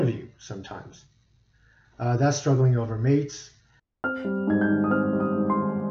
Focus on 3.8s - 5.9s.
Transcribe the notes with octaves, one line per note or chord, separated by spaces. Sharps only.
C4 F6
G3
G#2 G#6
G6
D#3
D#6
C4 F6
G3
D#6
G#2
C6
D#3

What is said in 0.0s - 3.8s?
of you sometimes. Uh, that's struggling over mates.